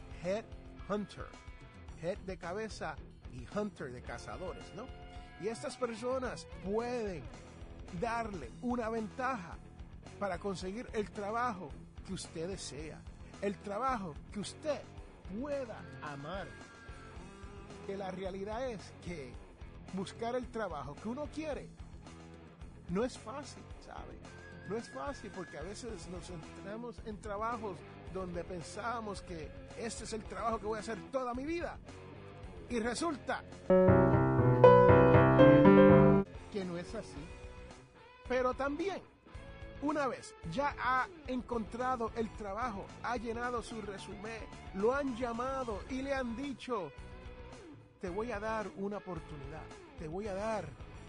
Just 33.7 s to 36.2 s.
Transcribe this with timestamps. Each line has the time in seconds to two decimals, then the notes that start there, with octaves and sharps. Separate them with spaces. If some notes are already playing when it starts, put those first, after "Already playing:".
Already playing: F#3
33.88 C2
34.13 C2
34.38 B2
34.64 F#3 B4
34.89 C2
35.14 C2
35.39 D3 C5
35.65 G3
35.77 C5
35.89 D2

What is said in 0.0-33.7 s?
head hunter, head de cabeza y hunter de cazadores, ¿no? Y estas personas pueden darle una ventaja para conseguir el trabajo que usted desea, el trabajo que usted pueda amar que la realidad es que buscar el trabajo que uno quiere no es fácil, ¿sabe? No es fácil porque a veces nos entramos en trabajos donde pensamos que este es el trabajo que voy a hacer toda mi vida. Y resulta